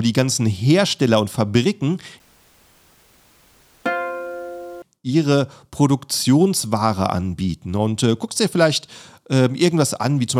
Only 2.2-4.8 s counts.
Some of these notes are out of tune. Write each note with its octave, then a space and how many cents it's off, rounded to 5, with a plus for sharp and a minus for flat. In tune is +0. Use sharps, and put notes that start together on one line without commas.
F4 +0 C5 +0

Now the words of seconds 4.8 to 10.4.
ihre Produktionsware anbieten. Und äh, guckst dir vielleicht äh, irgendwas an, wie zum